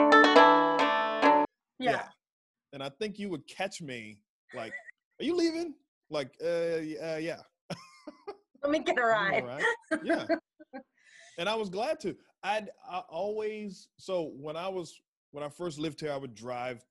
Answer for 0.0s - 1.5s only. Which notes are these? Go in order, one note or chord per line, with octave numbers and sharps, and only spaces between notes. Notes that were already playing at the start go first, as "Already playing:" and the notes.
Already playing: D3 A3 D4
A4
F#4
E3 D4 E4
D3 A3 D4
D3 F#3 D4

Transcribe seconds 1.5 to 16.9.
Yeah. And I think you would catch me like, "Are you leaving?" Like, uh, uh yeah. Let me get a ride. right? Yeah. and I was glad to. I'd I always so when I was when I first lived here, I would drive